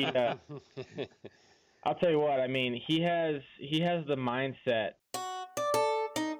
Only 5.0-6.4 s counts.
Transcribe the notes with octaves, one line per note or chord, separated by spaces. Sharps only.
F#4
D5
A4
D#4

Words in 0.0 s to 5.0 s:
Uh, I'll tell you what. I mean, he has he has the mindset.